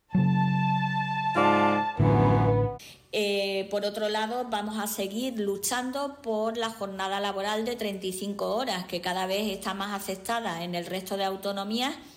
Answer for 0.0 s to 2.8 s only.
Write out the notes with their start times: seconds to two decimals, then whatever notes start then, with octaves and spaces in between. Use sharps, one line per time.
0.15 C#3 F#3 A5
1.36 G#2 F4 D5
1.99 A1 F#2 A2 D3 E3 F3 B3